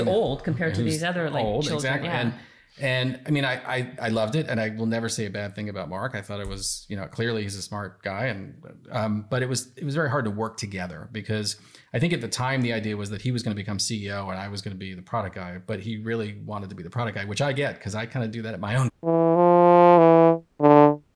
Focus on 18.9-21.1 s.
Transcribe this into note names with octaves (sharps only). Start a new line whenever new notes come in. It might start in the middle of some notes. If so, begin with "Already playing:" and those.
E3
F3
E3
D3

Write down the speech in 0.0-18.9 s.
Who's to- old compared to these other like old, children? exactly. Yeah. And and I mean, I, I I loved it, and I will never say a bad thing about Mark. I thought it was, you know, clearly he's a smart guy, and um, but it was it was very hard to work together because I think at the time the idea was that he was going to become CEO and I was going to be the product guy, but he really wanted to be the product guy, which I get because I kind of do that at my own